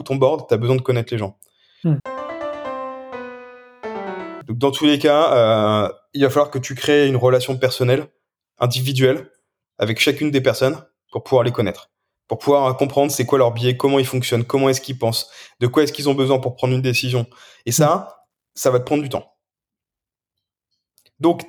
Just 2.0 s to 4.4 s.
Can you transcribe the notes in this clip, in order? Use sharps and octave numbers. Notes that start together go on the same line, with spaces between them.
C4 C5
D4 D5
E4 E5
D4 D5
D4 D5
C4 C5
B3 B4
A3 A4
G3 G4
F#3 F#4
E4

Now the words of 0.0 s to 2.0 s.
ton board, tu as besoin de connaître les gens. Hmm.